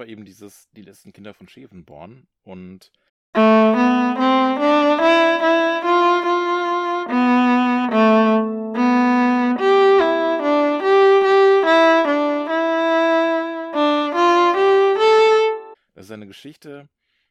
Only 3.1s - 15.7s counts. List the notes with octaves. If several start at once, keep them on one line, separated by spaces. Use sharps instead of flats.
A3
B3
C4
D4
E4
E4
F4
F4
B3
A3
B3
G4
E4
D4
G4
G4
E4
D4
E4
D4
F4
G4
A4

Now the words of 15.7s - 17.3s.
das ist eine Geschichte,